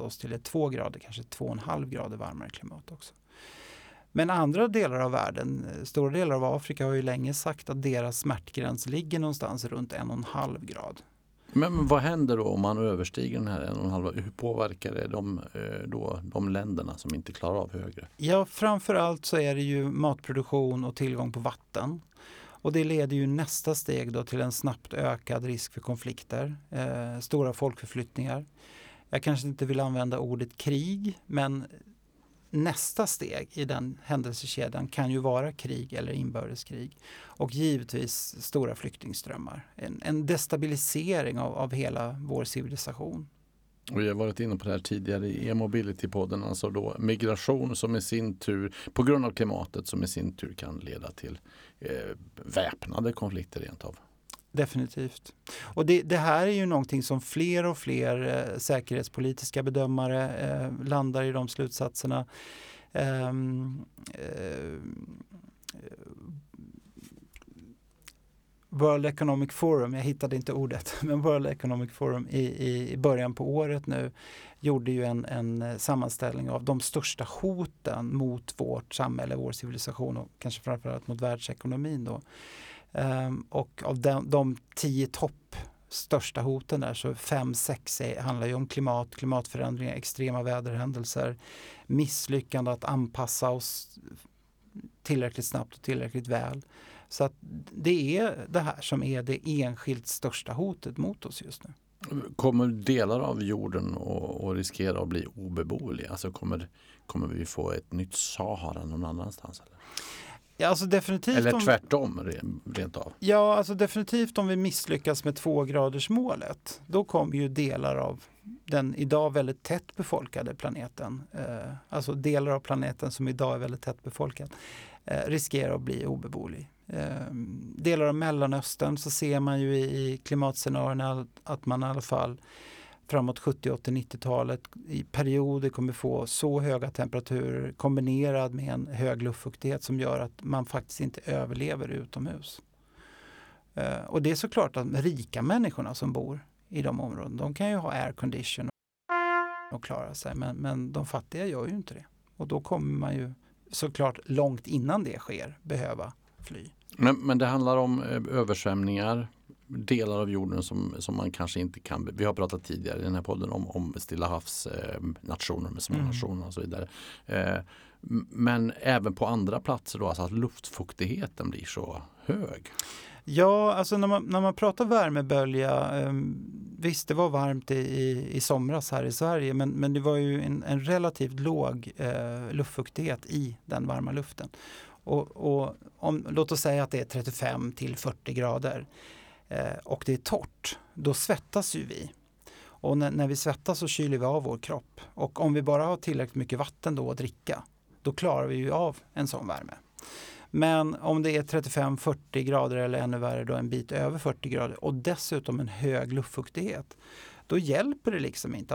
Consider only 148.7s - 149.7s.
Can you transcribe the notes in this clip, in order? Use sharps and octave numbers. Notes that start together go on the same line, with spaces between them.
F4